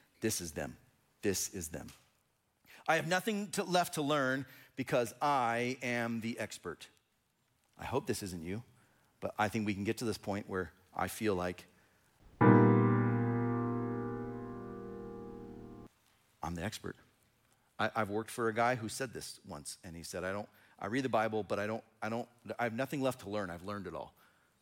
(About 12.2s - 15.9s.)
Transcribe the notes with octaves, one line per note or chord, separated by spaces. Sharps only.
A#2 G3 B3 D#4